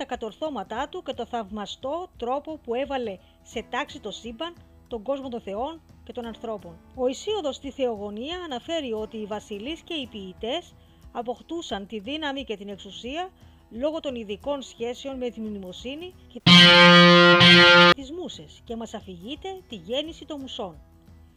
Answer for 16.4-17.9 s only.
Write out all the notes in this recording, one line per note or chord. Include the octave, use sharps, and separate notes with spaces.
F3
F3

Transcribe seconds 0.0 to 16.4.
κατορθώματά του και το θαυμαστό τρόπο που έβαλε σε τάξη το σύμπαν, τον κόσμο των θεών και των ανθρώπων. Ο Ισίωδος στη Θεογονία αναφέρει ότι οι βασιλείς και οι ποιητές αποκτούσαν τη δύναμη και την εξουσία λόγω των ειδικών σχέσεων με τη μνημοσύνη και